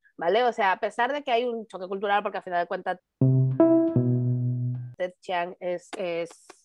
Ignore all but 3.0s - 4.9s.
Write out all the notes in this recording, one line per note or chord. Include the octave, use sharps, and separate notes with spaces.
C3
E4
B2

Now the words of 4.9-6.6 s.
Ted Chiang es, es